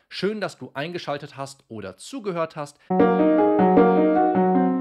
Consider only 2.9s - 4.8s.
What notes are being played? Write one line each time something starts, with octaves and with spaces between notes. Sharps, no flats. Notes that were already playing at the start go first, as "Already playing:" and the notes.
Already playing: F#3
A#3
D#4
G#4
F#3
A#3
D#4
F#4
F#3
C4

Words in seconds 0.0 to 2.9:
Schön, dass du eingeschaltet hast oder zugehört hast.